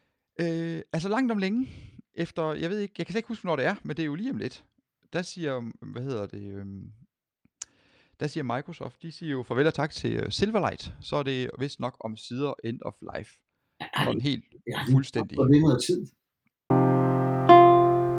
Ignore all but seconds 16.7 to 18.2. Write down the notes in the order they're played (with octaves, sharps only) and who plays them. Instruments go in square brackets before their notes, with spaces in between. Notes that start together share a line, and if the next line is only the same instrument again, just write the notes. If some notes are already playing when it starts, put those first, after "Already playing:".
Already playing: [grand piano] C3 F3 C4 G4 [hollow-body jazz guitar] D#4
[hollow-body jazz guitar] F4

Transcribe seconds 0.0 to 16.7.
øh, altså langt om længe, efter, jeg ved ikke, jeg kan slet ikke huske, hvornår det er, men det er jo lige om lidt. der siger, hvad hedder det, øhm, der siger Microsoft, de siger jo farvel og tak til øh, Silverlight, så er det vist nok om sider end of life. Sådan helt Ja, fuldstændig. Er noget tid.